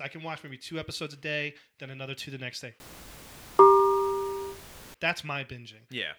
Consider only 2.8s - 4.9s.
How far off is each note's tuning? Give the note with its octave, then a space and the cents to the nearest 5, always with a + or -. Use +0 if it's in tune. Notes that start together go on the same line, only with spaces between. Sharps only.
G4 +5 A#5 +25 D6 +35